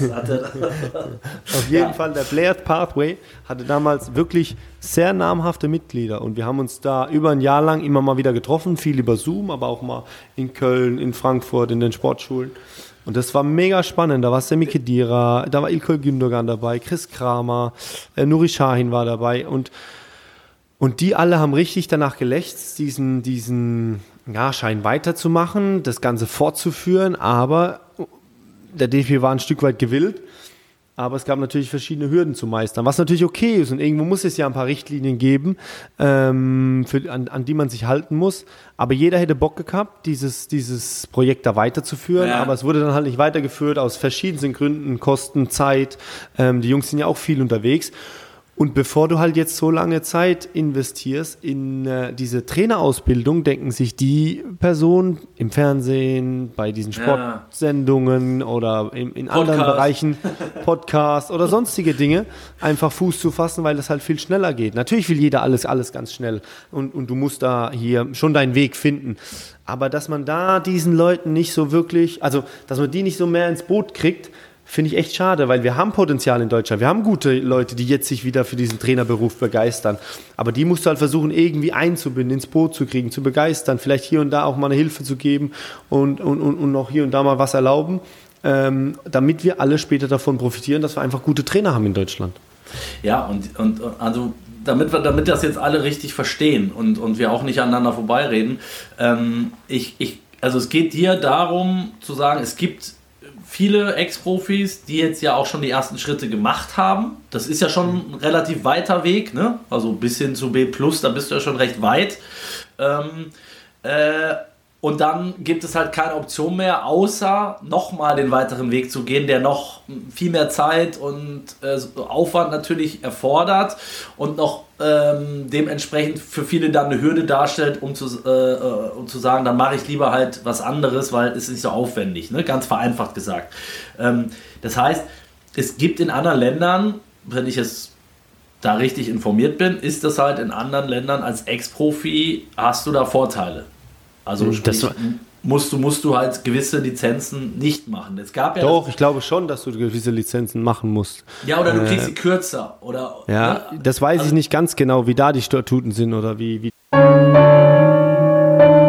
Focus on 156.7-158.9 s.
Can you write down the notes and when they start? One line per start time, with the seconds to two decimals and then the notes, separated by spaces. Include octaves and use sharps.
156.93 D3 C#4 C#5
157.34 D4 D5
157.77 D#3
158.18 D#3
158.59 D4 D5